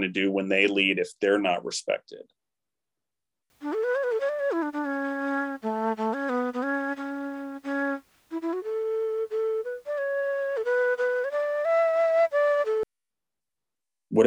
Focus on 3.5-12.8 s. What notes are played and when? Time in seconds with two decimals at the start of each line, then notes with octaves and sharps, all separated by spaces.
3.62 D4
3.73 A4
3.84 B4
3.95 C#5
4.03 B4
4.12 A4
4.20 C#5
4.29 D5
4.40 C#5
4.52 E4
4.62 D4
4.73 D4
4.85 C#4
5.63 A3
5.97 A3
6.14 C#4
6.29 B3
6.54 B3
6.63 C#4
6.97 C#4
7.64 C#4
8.31 E4
8.42 E4
8.53 F#4
8.64 A4
9.31 A4
9.65 B4
9.86 D5
9.98 C#5
10.57 A4
10.65 B4
10.98 B4
11.24 C#5
11.31 D5
11.65 E5
12.32 D5
12.66 A4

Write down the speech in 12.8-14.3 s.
What